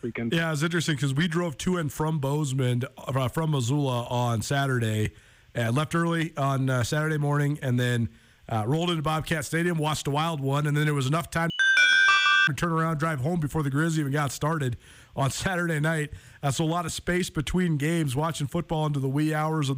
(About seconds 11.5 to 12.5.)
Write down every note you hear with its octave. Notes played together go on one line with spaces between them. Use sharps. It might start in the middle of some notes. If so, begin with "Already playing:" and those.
Already playing: F#7
G6
F#6 D7
F#6
D6
D6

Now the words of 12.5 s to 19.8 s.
to turn around, drive home before the Grizz even got started on Saturday night. Uh, so a lot of space between games, watching football into the wee hours of